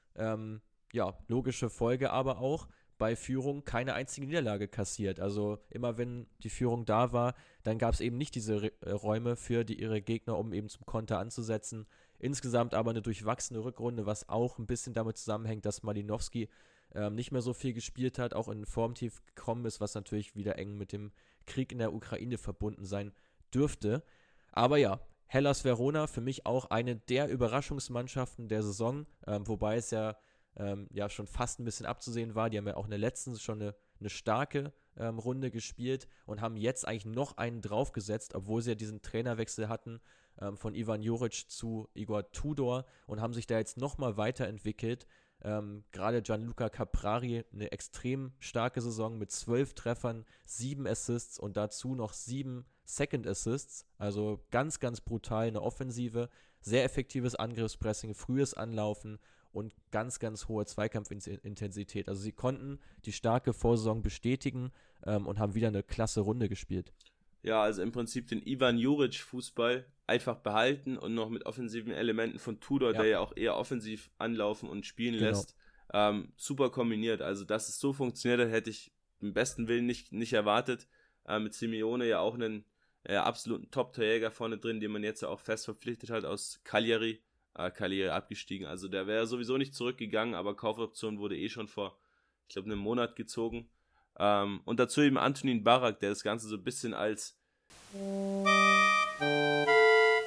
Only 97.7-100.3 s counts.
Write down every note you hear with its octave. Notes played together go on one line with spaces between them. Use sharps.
G3
D#5 D6
D3 G5
A4 F5 B5